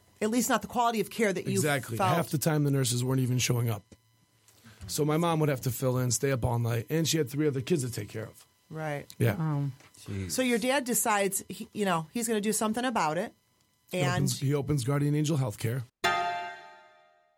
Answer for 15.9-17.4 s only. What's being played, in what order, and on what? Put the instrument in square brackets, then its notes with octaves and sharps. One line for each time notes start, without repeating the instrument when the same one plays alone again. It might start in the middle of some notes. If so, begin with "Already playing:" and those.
[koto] D#5 F5 G5 A5